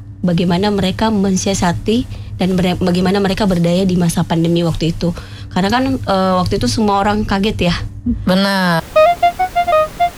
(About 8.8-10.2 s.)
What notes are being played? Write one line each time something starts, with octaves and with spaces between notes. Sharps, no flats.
D#5
F5
F5
F#5
F5
F5
D#5
F5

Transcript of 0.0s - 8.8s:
bagaimana mereka mensiasati dan bagaimana mereka berdaya di masa pandemi waktu itu. Karena kan eh, waktu itu semua orang kaget ya, Benar.